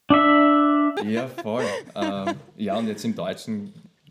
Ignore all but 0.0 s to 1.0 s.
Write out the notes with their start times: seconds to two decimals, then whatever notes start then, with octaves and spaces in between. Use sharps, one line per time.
0.10 D4 E5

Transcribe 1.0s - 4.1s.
Ja, voll. Ähm, ja, und jetzt im Deutschen